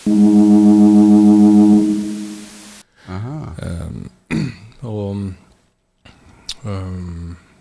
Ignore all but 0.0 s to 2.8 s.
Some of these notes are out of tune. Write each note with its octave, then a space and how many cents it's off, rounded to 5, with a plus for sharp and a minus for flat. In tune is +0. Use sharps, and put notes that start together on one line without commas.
G#3 +0 D#4 +20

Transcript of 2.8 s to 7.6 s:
Um, og um,